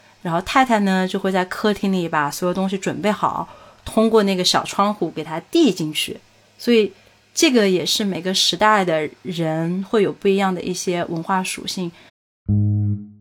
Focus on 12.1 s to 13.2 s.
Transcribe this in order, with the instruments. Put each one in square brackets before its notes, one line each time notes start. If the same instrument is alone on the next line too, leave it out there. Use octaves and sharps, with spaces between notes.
[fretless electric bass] G#2